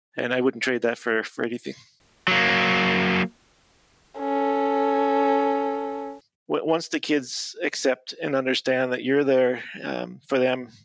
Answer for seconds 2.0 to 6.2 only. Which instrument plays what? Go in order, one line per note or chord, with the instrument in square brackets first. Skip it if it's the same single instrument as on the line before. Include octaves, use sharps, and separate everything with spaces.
[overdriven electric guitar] F#3 A#3
[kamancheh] C#4 A4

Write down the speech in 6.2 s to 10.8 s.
Once the kids accept and understand that you're there um, for them,